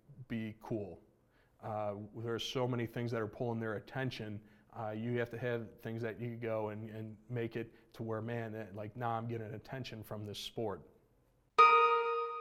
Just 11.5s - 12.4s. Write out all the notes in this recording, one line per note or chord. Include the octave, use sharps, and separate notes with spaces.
A#4 D#6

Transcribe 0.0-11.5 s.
be cool. there are so many things that are pulling their attention uh, you have to have things that you go and, and make it to where, man, like now I'm getting attention from this sport.